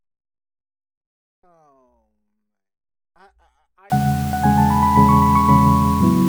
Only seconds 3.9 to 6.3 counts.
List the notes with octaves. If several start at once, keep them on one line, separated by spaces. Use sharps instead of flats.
E2 C#3 G#3 F#5
F#5
E2 C#3 G#3 G#5
A5
B5
B5
E2 C#3 G#3 B5
C#6
B5
C#6
E2 C#3 G#3 B5
A2 F#3 B3 E4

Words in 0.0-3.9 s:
oh man, I, I